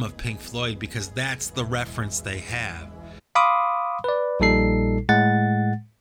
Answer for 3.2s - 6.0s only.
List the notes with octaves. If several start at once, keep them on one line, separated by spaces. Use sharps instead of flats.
F5 B5 C6 D6 D#6
B4 D5
A#1 A#2 G3 D#4 A4 C7
A2 G#3 F#5 A6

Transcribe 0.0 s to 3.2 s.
of Pink Floyd because that's the reference they have.